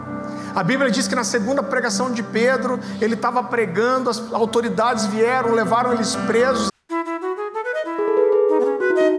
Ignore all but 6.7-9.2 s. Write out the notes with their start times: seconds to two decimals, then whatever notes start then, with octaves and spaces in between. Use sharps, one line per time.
6.90 E4
7.05 E4
7.21 F#4
7.37 G#4
7.54 A4
7.64 B4
7.74 D#5
7.85 E4
7.99 G#4
8.08 A4
8.17 G#4 B4
8.32 G#4 B4
8.49 D#4
8.60 B3
8.65 C#4
8.80 F#4 B4
8.90 E4
8.96 D#4 D#5